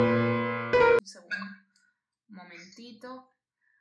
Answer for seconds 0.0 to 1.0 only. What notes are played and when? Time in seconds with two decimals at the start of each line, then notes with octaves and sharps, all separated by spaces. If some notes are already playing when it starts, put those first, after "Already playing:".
Already playing: A#2 B4
0.73 B4
0.80 A#4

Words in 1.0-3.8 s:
Un segundo. Un momentito.